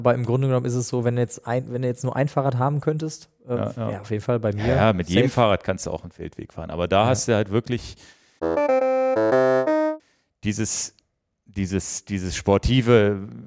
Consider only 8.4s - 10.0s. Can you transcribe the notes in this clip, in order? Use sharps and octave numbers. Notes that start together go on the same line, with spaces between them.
E2
D4
C4
C4
A2
C3
D#4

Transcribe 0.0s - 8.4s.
aber im Grunde genommen ist es so, wenn du jetzt, ein, wenn du jetzt nur ein Fahrrad haben könntest, äh, Ja, ja, ja. auf jeden Fall bei mir. Ja, mit jedem safe. Fahrrad kannst du auch einen Feldweg fahren. Aber da hast du halt wirklich